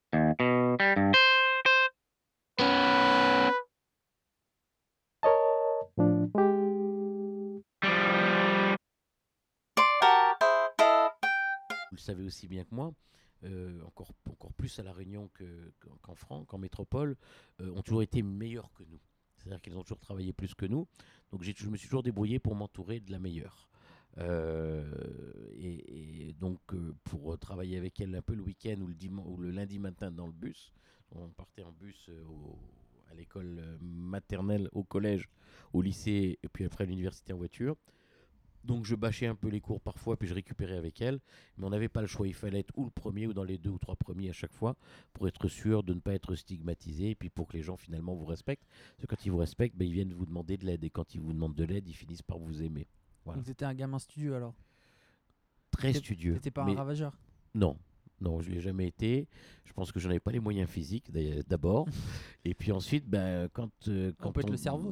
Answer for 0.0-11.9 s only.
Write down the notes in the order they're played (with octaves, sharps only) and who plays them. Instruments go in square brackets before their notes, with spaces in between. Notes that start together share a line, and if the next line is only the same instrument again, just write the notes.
[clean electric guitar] D#2
B2
G3
G2
C5
C5
[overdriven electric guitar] B3 C#4 [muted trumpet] B4
[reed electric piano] A#4 C#5 D#5 A5
A2 F3 D4
G#3 G4
[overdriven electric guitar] F3 G3
[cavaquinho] D5 C6
F#4 G4 A#4 A5
E4 G#4 C5
E4 A4 D#5 F5
G5
F5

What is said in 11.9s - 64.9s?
le savez aussi bien que moi, euh, encore, encore plus à la Réunion que- qu'en France, qu'en métropole, euh, ont toujours été meilleures que nous. C'est-à-dire qu'elles ont toujours travaillé plus que nous. Donc je me suis toujours débrouillé pour m'entourer de la meilleure. Euh, et, donc euh, pour travailler avec elle un peu le week-end ou le, ou le lundi matin dans le bus, on partait en bus euh, à l'école maternelle, au collège, au lycée et puis après à l'université en voiture. Donc je bâchais un peu les cours parfois, puis je récupérais avec elle. Mais on n'avait pas le choix, il fallait être ou le premier ou dans les deux ou trois premiers à chaque fois pour être sûr de ne pas être stigmatisé et puis pour que les gens finalement vous respectent. Parce que quand ils vous respectent, ben, ils viennent vous demander de l'aide et quand ils vous demandent de l'aide, ils finissent par vous aimer. Voilà. Donc t'étais un gamin studieux alors? Très studieux. T'étais pas mais- un ravageur? Non, non, je l'ai jamais été. Je pense que j'en avais pas les moyens physiques d'abord, et puis ensuite, ben quand euh, quand peut être le cerveau